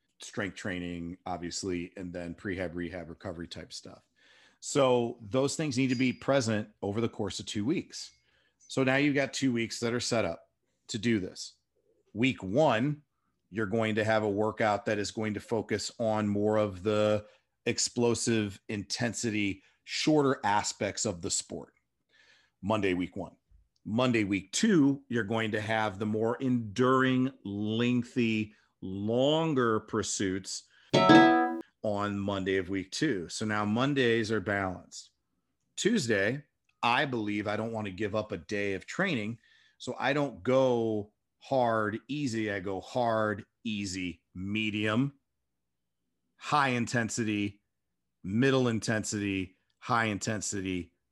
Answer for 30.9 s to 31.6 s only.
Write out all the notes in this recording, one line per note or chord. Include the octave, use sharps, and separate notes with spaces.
F#3 E5
B3 E4
E5